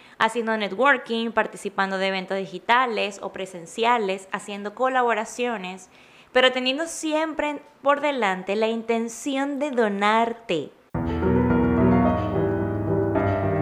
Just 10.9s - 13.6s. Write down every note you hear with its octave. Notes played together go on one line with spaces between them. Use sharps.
E2
A4
B2 F#3 A#4
B4
E2 A#4
A#4
B2 F#3 E5
F5
G#2 D#5
E3 G3
G#2
E3 G3
G2 D#5
E5
D#3 G3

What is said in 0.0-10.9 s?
Haciendo networking, participando de eventos digitales o presenciales, haciendo colaboraciones, pero teniendo siempre por delante la intención de donarte.